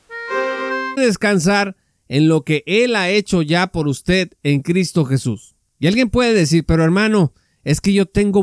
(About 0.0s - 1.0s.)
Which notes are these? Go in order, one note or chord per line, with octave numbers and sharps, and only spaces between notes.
A#4
C4 G4 C5
C5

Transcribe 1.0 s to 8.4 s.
descansar en lo que Él ha hecho ya por usted en Cristo Jesús. Y alguien puede decir, pero hermano, es que yo tengo